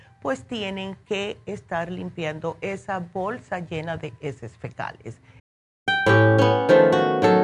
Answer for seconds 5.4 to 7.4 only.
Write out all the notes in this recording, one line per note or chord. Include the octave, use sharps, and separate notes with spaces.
G5
A2 C#4 G4
B3 C#4
D#3 F3 A3
F#4
D#3 F#3 A4